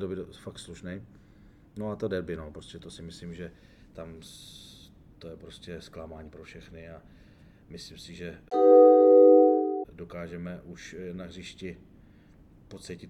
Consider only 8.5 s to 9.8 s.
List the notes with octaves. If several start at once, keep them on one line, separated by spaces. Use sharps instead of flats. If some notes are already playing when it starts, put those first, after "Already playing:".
D#4 G4 A4 B4 F#5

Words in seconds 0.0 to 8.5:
doby do- fakt slušný. No a to derby, no, prostě to si myslím, že tam to je prostě zklamání pro všechny a myslím si, že